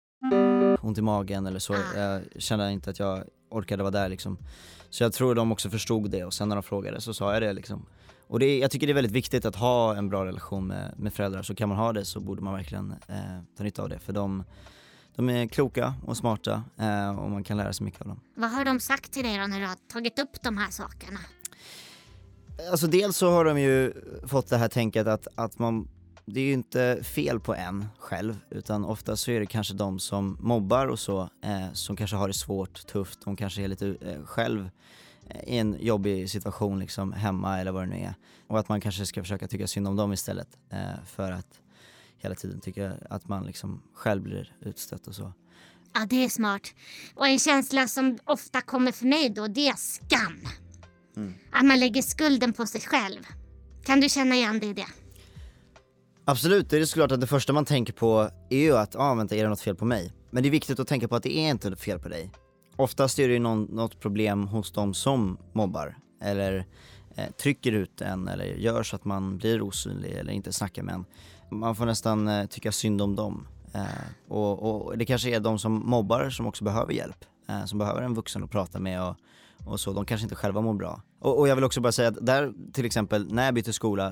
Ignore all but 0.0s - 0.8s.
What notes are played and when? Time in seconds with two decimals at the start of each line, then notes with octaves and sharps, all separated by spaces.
0.23 C4
0.31 G3 B3
0.61 G3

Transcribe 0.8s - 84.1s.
ont i magen eller så. Ah. Jag kände inte att jag orkade vara där liksom. Så jag tror de också förstod det och sen när de frågade så sa jag det liksom. Och det, jag tycker det är väldigt viktigt att ha en bra relation med, med föräldrar, så kan man ha det så borde man verkligen eh, ta nytta av det. För de, de är kloka och smarta eh, och man kan lära sig mycket av dem. Vad har de sagt till dig då när du har tagit upp de här sakerna? Alltså dels så har de ju fått det här tänket att, att man, det är ju inte fel på en själv utan ofta så är det kanske de som mobbar och så eh, som kanske har det svårt, tufft, de kanske är lite eh, själv eh, i en jobbig situation liksom hemma eller vad det nu är. Och att man kanske ska försöka tycka synd om dem istället eh, för att hela tiden tycka att man liksom själv blir utstött och så. Ja, det är smart. Och en känsla som ofta kommer för mig då, det är skam. Att man lägger skulden på sig själv. Kan du känna igen dig i det? Absolut, det är såklart att det första man tänker på är ju att, ja ah, vänta är det något fel på mig? Men det är viktigt att tänka på att det är inte fel på dig. Oftast är det ju någon, något problem hos de som mobbar eller eh, trycker ut en eller gör så att man blir osynlig eller inte snackar med en. Man får nästan eh, tycka synd om dem. Eh, och, och, det kanske är de som mobbar som också behöver hjälp, eh, som behöver en vuxen att prata med och, och så, de kanske inte själva mår bra. Och, och jag vill också bara säga att där till exempel, när jag bytte skola